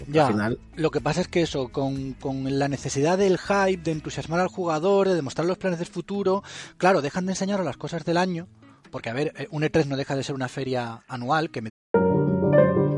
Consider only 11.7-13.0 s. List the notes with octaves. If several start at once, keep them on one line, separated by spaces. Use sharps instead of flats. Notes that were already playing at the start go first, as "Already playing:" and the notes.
F#2 A#4
D3 G3
F#2
D3 G3
D5
F#2 C5
D3 G3